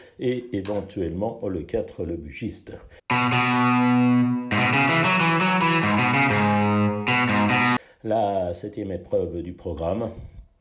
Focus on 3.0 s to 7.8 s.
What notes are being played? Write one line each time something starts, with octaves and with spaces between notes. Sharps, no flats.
B2
B2
G#2
B2
C#3
E3
F#3
E3
F#3
E3
G#2
B2
C#3
G#2
B2
G#2
B2